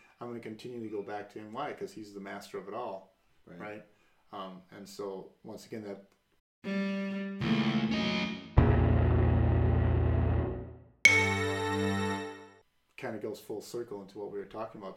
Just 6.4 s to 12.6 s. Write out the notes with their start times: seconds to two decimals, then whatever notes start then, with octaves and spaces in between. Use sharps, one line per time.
6.64 G3
7.41 C#2 E3 A3 A#3
7.91 F#2 C#4 D#5
8.57 A#1 E2 A#2 C#3
11.05 G2 A4 A#6 C#7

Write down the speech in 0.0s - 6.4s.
I'm going to continue to go back to him. Why? Because he's the master of it all, right? right? Um, and so once again, that